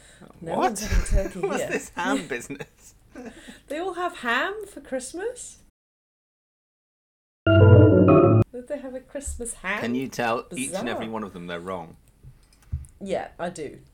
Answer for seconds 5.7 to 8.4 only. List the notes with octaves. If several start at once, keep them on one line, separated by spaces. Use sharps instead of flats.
G2 E4 F6
G2 A#2 A4 B4
D4 D#4
F#3 C#4
D#3 F4 G4 C#5 E5 D#6
A2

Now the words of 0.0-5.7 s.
No what? one's having turkey What's here. this ham business? They all have ham for Christmas.